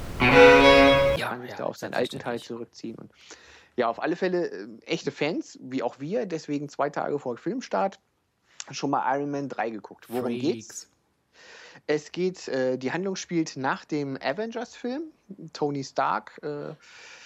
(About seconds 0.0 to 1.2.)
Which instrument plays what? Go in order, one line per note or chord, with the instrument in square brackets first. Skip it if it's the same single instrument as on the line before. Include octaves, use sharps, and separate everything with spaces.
[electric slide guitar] B2
[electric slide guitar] C#3 [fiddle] B4
[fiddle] C#5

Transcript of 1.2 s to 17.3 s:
Ja, kann sich ja, da auf seinen alten Teil zurückziehen. Und ja, auf alle Fälle äh, echte Fans, wie auch wir, deswegen zwei Tage vor Filmstart schon mal Iron Man 3 geguckt. Worum Freaks. geht's? Es geht, äh, die Handlung spielt nach dem Avengers-Film. Tony Stark äh,